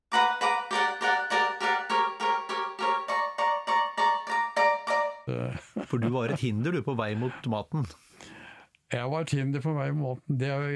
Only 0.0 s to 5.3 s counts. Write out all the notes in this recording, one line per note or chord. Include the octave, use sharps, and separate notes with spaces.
B4 F#5 A#5 D6
B4 F#5 A#5 D6
G4 A#4 D5 F#5
G4 A#4 D5 F#5
G4 A#4 D5 F#5
G4 A#4 D5 F#5
G4 A#4 C#5
G4 A#4 C#5
G4 A#4 C#5
G4 A#4 C#5
D5 A#5 C#6
D5 A#5 C#6
D5 A#5 C#6
D5 A#5 C#6
D5
A#5 D6
D5 A#5 D6
D5 A#5 D6